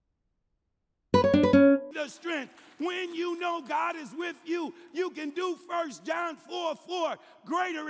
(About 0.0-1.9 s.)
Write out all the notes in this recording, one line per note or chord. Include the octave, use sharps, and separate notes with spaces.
B4
C#5
D4
B4
C#4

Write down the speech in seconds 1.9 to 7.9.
the strength. When you know God is with you, you can do First John 4 4. Greater